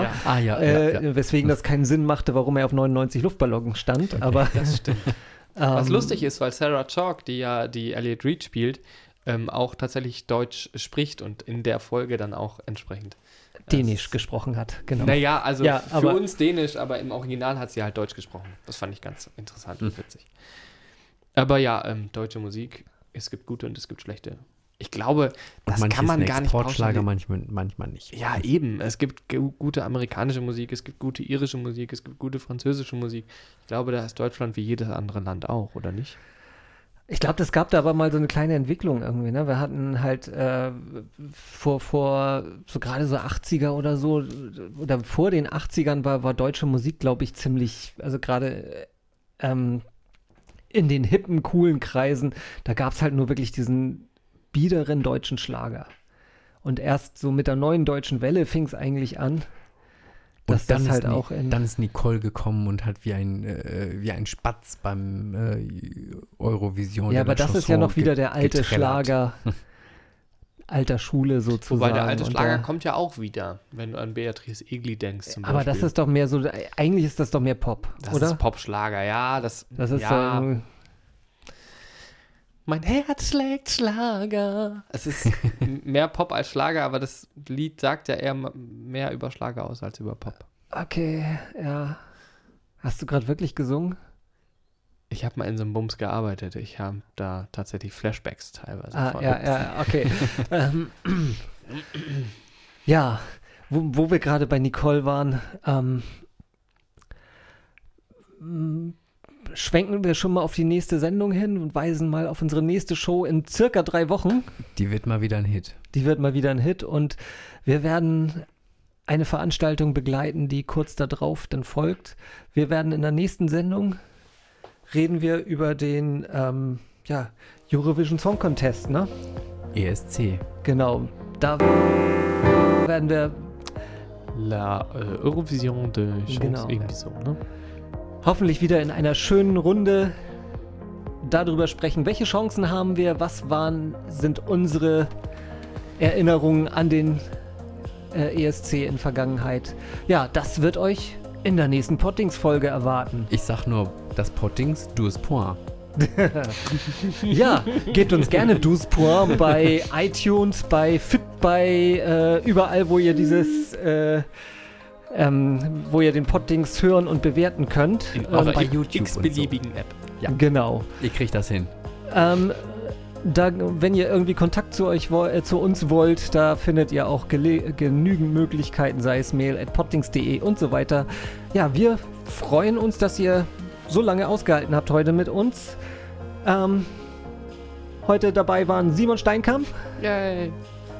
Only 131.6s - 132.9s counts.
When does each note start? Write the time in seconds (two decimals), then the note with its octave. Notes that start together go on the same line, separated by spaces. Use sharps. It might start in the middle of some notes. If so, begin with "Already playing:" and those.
Already playing: F2 E3 G3 D4
132.43 F2 E3 G3 D4